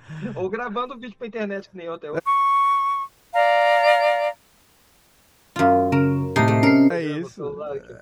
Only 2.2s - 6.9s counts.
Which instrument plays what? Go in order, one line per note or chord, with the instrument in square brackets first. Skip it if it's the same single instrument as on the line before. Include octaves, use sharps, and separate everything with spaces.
[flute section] C#6
D5 F5 A#5
[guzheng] F#2 F4
[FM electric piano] C#3 [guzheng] A#4
[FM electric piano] A2 A5 C7 [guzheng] C3 D#4 D#5
[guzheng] A3
[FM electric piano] C#4 C7 [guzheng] A#4